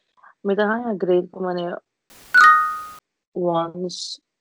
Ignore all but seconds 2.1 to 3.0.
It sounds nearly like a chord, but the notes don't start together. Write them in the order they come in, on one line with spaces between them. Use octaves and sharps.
F#6 F6 D#6 A#6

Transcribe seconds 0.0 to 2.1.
May nga grade ko man eh,